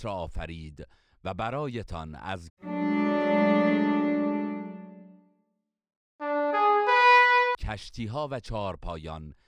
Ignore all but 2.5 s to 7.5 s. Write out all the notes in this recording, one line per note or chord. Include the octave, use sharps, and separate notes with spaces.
F#3 G#3 A3 D4
D4
G#4
B4